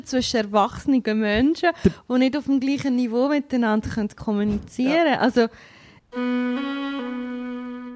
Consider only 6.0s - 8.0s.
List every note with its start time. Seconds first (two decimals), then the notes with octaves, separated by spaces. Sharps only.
6.14 B3
6.56 C#4
6.99 B3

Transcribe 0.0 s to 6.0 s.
zwischen erwachsenen Menschen, die nicht auf dem gleichen Niveau miteinander können kommunizieren ja. Also,